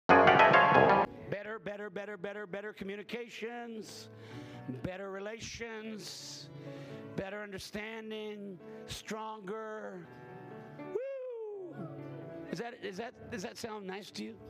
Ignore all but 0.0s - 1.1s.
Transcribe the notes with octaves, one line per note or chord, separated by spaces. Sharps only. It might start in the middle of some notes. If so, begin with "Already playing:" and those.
F#2 F3 F#4 G#4 D5
F#4 G4 D5 F5 F#5
G4 G#4 B4 D#5 E5 A5
G#4 C5 C#5 F5 A5
C2 F2 G#5
G3